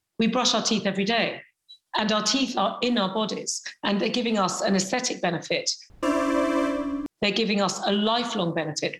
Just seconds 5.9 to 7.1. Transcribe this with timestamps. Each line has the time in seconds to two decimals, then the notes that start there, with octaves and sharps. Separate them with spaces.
6.03 C#4 D4 E4 C5 D5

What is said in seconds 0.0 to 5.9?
We brush our teeth every day. And our teeth are in our bodies and they're giving us an aesthetic benefit